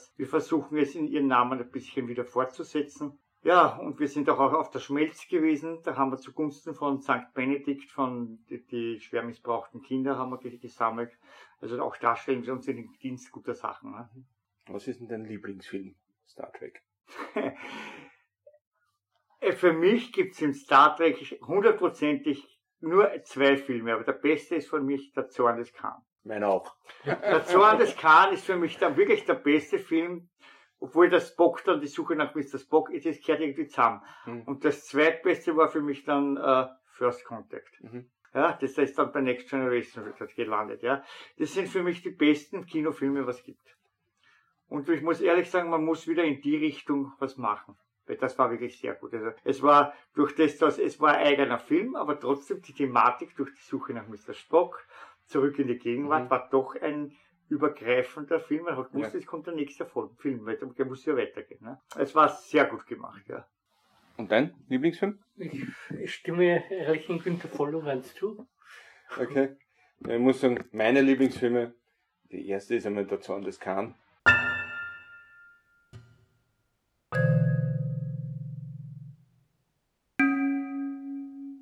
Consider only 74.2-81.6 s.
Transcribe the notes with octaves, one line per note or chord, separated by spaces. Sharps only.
F6 A6 E7
B2 D3 E3 C5 G#6
C#4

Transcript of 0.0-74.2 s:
Wir versuchen es in ihren Namen ein bisschen wieder fortzusetzen. Ja, und wir sind auch auf der Schmelz gewesen. Da haben wir zugunsten von St. Benedikt, von die, die schwer missbrauchten Kinder, haben wir ge- gesammelt. Also auch da stellen wir uns in den Dienst guter Sachen. Ne? Was ist denn dein Lieblingsfilm? Star Trek. Äh, Für mich gibt's im Star Trek hundertprozentig nur zwei Filme, aber der beste ist für mich der Zorn des Khan. Meiner auch. Der Zorn des Khan ist für mich dann wirklich der beste Film, obwohl der Spock dann die Suche nach Mr. Spock ist, es gehört irgendwie zusammen. Hm. Und das zweitbeste war für mich dann äh, First Contact. Mhm. Ja, das ist dann bei Next Generation gelandet, ja. Das sind für mich die besten Kinofilme, was es gibt. Und ich muss ehrlich sagen, man muss wieder in die Richtung was machen. Das war wirklich sehr gut. Also es war durch das, dass es war ein eigener Film, aber trotzdem die Thematik durch die Suche nach Mr. Spock, zurück in die Gegenwart, Mhm. war doch ein übergreifender Film. Man hat gewusst, Ja. es kommt der nächste Film, weil der muss ja weitergehen. Ne? Es war sehr gut gemacht, ja. Und dein Lieblingsfilm? Ich, ich stimme eigentlich in Günther Volllorenz zu. Okay. Ich muss sagen, meine Lieblingsfilme, die erste ist einmal der Zorn des Khan.